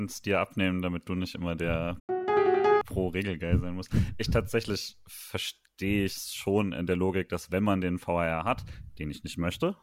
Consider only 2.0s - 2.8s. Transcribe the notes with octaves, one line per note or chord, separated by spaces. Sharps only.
F#4
G#4
G4
F#4
G4
G#4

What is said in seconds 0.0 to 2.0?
es dir abnehmen, damit du nicht immer der